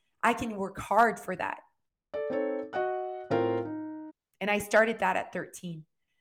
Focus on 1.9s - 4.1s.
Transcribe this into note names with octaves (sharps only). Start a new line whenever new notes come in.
A4 D5
C4 D#4 A4 C#5
F#4 D#5 F#5 F#6
A2 C4 F4 A#4 F5 G5
D#4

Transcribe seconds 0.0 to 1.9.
I can work hard for that.